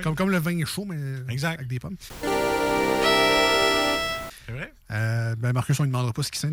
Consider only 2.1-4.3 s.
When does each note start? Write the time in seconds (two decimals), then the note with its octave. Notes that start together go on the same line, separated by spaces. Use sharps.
2.23 C2 D4 G4 A#4
3.02 E5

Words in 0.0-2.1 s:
Comme, comme le vin chaud, mais Exact. avec des pommes.